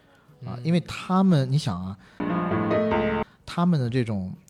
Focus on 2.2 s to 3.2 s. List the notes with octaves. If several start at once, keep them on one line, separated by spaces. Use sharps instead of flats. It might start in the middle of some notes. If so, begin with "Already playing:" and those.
Already playing: A#1 G2 G#3
F3
A2
A3 D#5
C#2